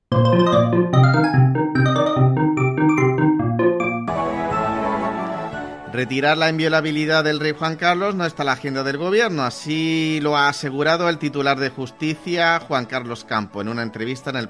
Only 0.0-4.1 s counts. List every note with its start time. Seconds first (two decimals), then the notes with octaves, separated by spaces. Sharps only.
0.12 A#2 C5
0.25 C5
0.33 F3
0.39 C5
0.47 D#5
0.52 A#2 D5
0.73 F3
0.93 C3 D#5
1.04 F5
1.14 D#3 F5
1.24 G#5
1.34 C3
1.55 D#3
1.75 C3 G5
1.86 D#5
1.95 D#3 D5
2.06 D#5
2.16 C3
2.37 D#3
2.57 C3 D6
2.78 D#3
2.89 D6
2.97 C3 C6
3.18 D#3
3.39 A#2
3.59 F3
3.80 A#2 D6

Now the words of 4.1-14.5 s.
Retirar la inviolabilidad del rey Juan Carlos no está en la agenda del gobierno, así lo ha asegurado el titular de justicia Juan Carlos Campo en una entrevista en el